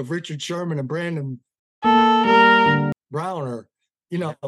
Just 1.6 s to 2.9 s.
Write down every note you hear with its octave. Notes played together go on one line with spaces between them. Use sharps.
A#3 A4
G3 A#4
D3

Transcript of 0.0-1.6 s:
of Richard Sherman and Brandon